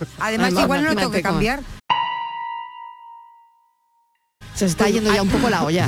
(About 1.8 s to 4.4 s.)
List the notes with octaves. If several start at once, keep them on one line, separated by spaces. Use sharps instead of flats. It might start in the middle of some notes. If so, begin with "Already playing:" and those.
A#5 B5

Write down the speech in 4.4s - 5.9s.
Se está yendo ya un poco la olla.